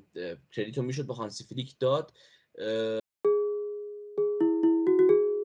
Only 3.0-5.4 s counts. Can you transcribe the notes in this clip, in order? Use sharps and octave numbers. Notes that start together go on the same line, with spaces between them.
G#4
G#4
E4
E4
F#4
F#4
G#4